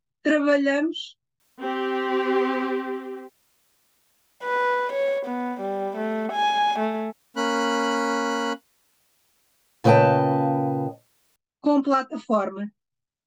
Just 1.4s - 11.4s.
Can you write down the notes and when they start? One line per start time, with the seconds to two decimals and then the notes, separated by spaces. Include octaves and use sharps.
1.61 C4 G4
4.44 B4
4.92 C#5
5.26 B3
5.61 G3
5.96 A3
6.32 G#5
6.79 A3
7.36 A#3 C#4 B5 F#6
9.84 A#2 C#3 B4 D#5 G5 A5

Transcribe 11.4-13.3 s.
com plataforma.